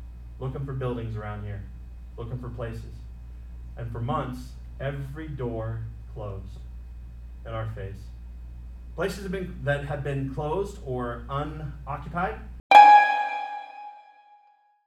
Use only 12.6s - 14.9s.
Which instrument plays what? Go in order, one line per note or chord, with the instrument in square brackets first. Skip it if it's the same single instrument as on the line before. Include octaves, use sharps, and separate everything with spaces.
[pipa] G5 G#5